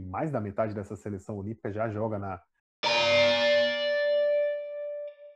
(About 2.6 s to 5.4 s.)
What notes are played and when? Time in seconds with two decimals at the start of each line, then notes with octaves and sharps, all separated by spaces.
2.85 D5 A#5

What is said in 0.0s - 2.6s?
mais da metade dessa seleção olímpica já joga na,